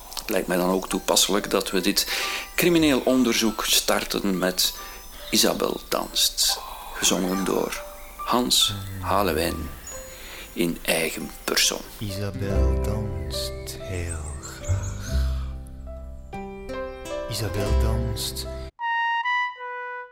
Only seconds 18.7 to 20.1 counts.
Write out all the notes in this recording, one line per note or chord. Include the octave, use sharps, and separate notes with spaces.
A#5
B5
B4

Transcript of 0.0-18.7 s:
Het lijkt mij dan ook toepasselijk dat we dit crimineel onderzoek starten met Isabel danst, gezongen door Hans Halewijn in eigen persoon. Isabel danst heel graag. Isabel danst